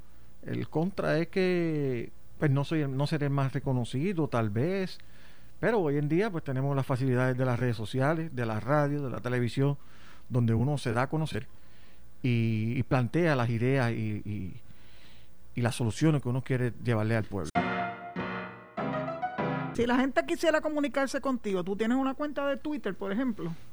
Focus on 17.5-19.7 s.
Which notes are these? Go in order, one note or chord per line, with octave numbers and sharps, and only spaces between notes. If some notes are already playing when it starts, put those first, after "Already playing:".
B1 A#2 F#3 F5
B1 A#2 F#3
C#2 C#3 E3 G3 C4 E5
D#5
E5
F#5
C#2 C#3 E3 G3 C4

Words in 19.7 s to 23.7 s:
Si la gente quisiera comunicarse contigo, ¿tú tienes una cuenta de Twitter, por ejemplo?